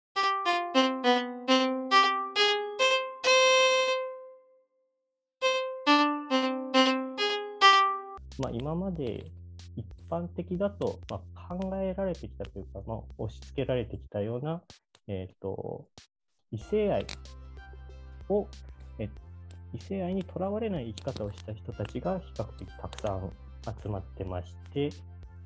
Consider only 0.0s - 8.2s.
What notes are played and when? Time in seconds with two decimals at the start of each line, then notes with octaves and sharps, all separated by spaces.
0.16 G4
0.45 F4
0.75 C4
1.04 B3
1.48 C4
1.91 G4
2.36 G#4
2.79 C5
3.24 C5
5.42 C5
5.87 D4
6.30 C4
6.74 C4
7.18 G#4
7.61 G4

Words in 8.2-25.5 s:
まあ、今まで一般的だと、まあ、考えられてきたというか、まあ、押し付けられてきたような、えっと、異性愛を、えっと異性愛にとらわれない生き方をした人たちが比較的たくさん集まってまして、